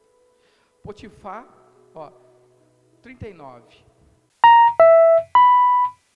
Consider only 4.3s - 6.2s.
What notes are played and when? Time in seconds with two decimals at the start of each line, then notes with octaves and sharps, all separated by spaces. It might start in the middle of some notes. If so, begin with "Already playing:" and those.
4.44 A#5
4.80 E5
5.35 B5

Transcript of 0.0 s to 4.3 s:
Potifar, ó, 39.